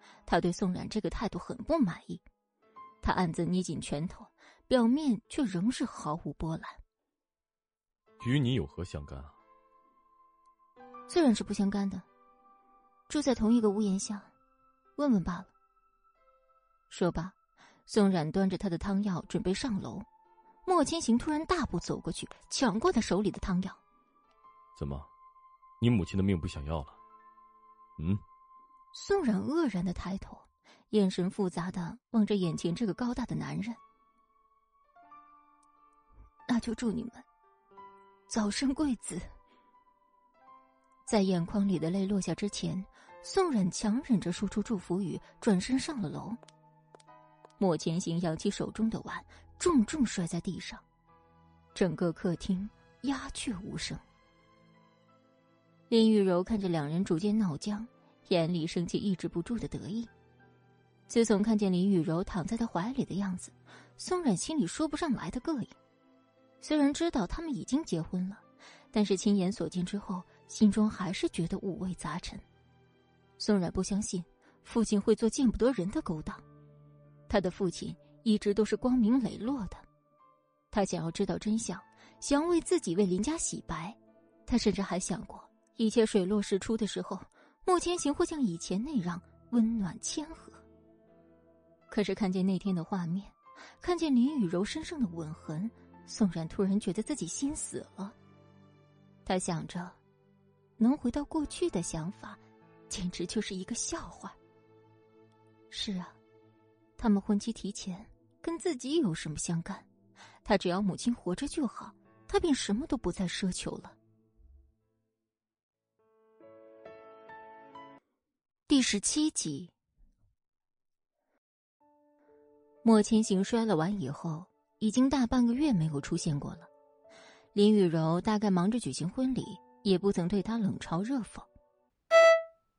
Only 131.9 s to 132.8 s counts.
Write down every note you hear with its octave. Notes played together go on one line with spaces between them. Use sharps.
E5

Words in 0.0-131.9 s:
他对宋冉这个态度很不满意。他暗自捏紧拳头，表面却仍是毫无波澜。与你有何相干啊？自然是不相干的，住在同一个屋檐下，问问罢了。说罢。宋冉端着他的汤药准备上楼，莫千行突然大步走过去，抢过他手里的汤药。怎么，你母亲的命不想要了？嗯。宋冉愕然的抬头，眼神复杂的望着眼前这个高大的男人。那就祝你们早生贵子。在眼眶里的泪落下之前，宋冉强忍着说出祝福语，转身上了楼。莫千行扬起手中的碗，重重摔在地上，整个客厅鸦雀无声。林雨柔看着两人逐渐闹僵，眼里升起抑制不住的得意。自从看见林雨柔躺在他怀里的样子，宋冉心里说不上来的膈应。虽然知道他们已经结婚了，但是亲眼所见之后，心中还是觉得五味杂陈。宋冉不相信父亲会做见不得人的勾当。他的父亲一直都是光明磊落的，他想要知道真相，想要为自己为林家洗白。他甚至还想过，一切水落石出的时候，莫千行会像以前那样温暖谦和。可是看见那天的画面，看见林雨柔身上的吻痕，宋冉突然觉得自己心死了。他想着，能回到过去的想法，简直就是一个笑话。是啊。他们婚期提前，跟自己有什么相干？他只要母亲活着就好，他便什么都不再奢求了。第十七集，莫千行摔了碗以后，已经大半个月没有出现过了。林雨柔大概忙着举行婚礼，也不曾对他冷嘲热讽。